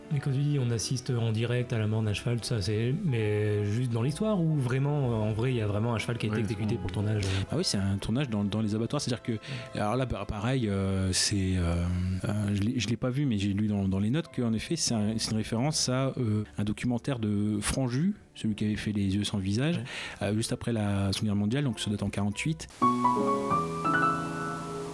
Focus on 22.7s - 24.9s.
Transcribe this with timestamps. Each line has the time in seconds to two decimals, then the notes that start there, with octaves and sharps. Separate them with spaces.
22.81 B2 C#6
23.04 B5
23.16 G#3 C#4
23.27 C#6
23.50 E2 D6
23.85 C#3 E3 E6
23.94 F#6
24.02 E6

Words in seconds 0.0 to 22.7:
Mais quand tu dis on assiste en direct à la mort d'un cheval, tout ça, c'est mais juste dans l'histoire ou vraiment en vrai il y a vraiment un cheval qui a été Ouais, exécuté pour le tournage euh Ah oui, c'est un tournage dans, dans les abattoirs. C'est-à-dire que, alors là, bah, pareil, euh, c'est, euh, euh, je l'ai- pas vu, mais j'ai lu dans, dans les notes qu'en effet, c'est un- c'est une référence à euh, un documentaire de Franju, celui qui avait fait Les yeux sans visage, euh, juste après la Seconde Guerre mondiale, donc ça date en 48.